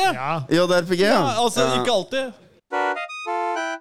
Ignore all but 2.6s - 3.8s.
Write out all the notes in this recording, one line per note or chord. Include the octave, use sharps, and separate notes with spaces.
D4 F#4 A#4 B4
D#5 F5
D#6
F4 A4
E4 G5 F#6